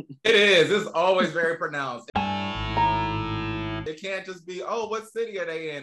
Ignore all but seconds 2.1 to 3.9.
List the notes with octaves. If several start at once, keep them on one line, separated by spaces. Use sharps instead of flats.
G2 E4 A4 G#5
G#1
A#5